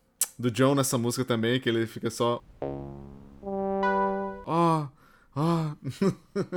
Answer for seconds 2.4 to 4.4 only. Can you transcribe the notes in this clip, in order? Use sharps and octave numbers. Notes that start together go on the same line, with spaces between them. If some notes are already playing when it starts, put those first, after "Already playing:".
C#2
G3
B4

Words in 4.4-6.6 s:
Ó, ó.